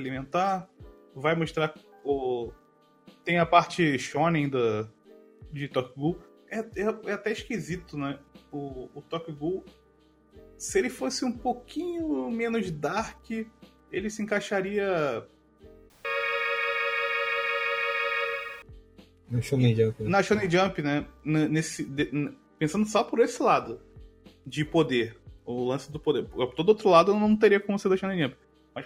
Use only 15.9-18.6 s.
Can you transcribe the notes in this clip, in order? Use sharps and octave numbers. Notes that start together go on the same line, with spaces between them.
A#4 C#5 D#6